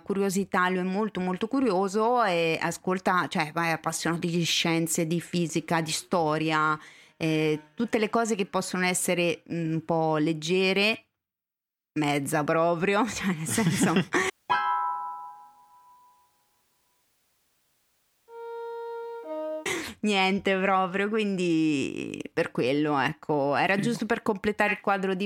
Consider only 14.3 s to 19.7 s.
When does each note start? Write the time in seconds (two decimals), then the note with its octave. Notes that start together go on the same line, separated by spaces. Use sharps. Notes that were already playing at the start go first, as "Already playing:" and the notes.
14.50 G#5 B5 C6 E6 F#6 G6
18.31 A#4
19.26 D#4 D#5